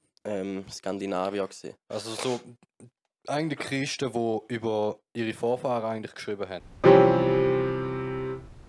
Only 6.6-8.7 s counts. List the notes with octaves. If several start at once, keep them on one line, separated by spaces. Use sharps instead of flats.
C3 E3 F3 G3 C4 C#4